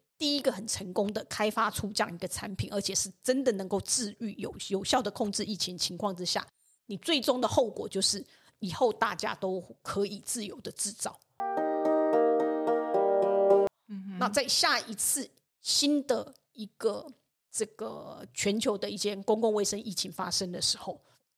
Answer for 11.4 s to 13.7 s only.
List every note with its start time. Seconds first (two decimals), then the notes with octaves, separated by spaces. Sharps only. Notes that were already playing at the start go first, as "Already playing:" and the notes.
Already playing: A#3 G4
11.57 D#4
11.85 D#4
12.13 A#3
12.40 D#4
12.67 A#3
12.94 G3
13.22 G3
13.50 G3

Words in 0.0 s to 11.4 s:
第一个很成功的开发出这样一个产品，而且是真的能够治愈、有有效的控制疫情情况之下，你最终的后果就是以后大家都可以自由的制造。